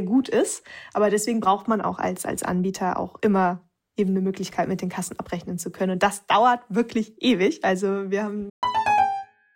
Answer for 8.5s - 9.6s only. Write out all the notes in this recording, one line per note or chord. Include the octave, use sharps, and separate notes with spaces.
B5
A5
G#5
G5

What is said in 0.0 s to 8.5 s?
gut ist. Aber deswegen braucht man auch als, als Anbieter auch immer eben eine Möglichkeit, mit den Kassen abrechnen zu können. Und das dauert wirklich ewig. Also wir haben